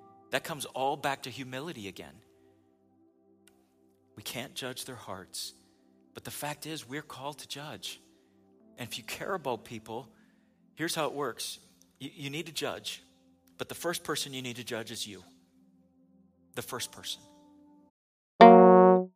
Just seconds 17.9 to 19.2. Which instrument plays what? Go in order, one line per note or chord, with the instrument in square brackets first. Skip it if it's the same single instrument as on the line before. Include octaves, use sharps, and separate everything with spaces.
[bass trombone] F#3 [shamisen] A#3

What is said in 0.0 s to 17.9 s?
That comes all back to humility again. We can't judge their hearts. But the fact is, we're called to judge. And if you care about people, here's how it works you, you need to judge, but the first person you need to judge is you. The first person.